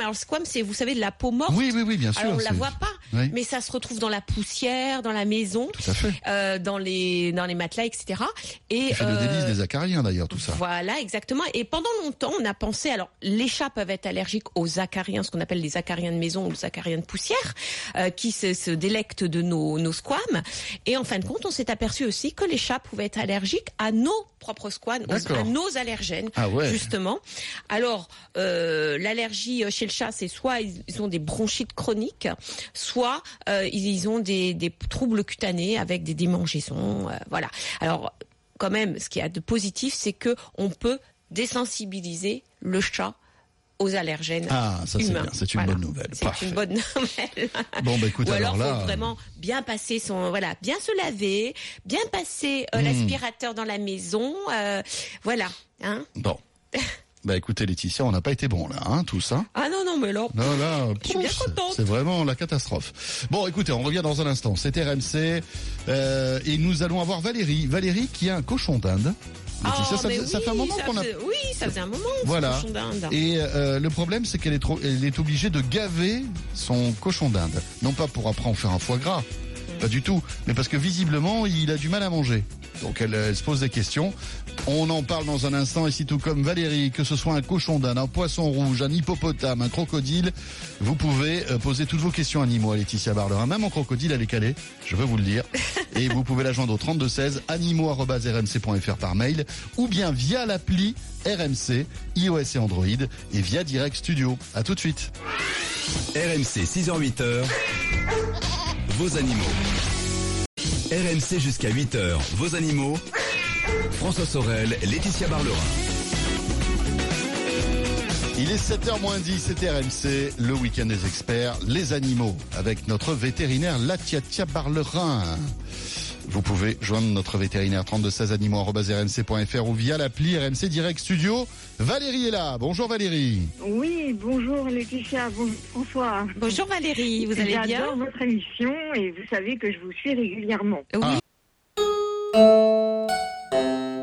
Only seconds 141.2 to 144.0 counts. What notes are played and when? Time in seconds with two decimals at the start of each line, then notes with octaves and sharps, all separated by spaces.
141.77 G#4
142.34 A3
143.09 F#5
143.52 C3